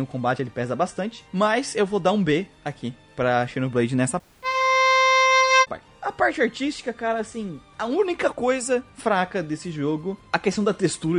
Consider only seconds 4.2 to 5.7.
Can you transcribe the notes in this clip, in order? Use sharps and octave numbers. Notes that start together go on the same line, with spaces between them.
C5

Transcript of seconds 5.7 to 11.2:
parte. A parte artística, cara, assim, a única coisa fraca desse jogo, a questão da textura